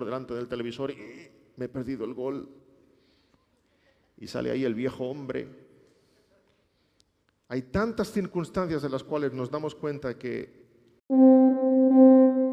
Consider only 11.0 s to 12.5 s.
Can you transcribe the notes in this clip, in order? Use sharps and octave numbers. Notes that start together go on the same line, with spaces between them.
C4
C4
C4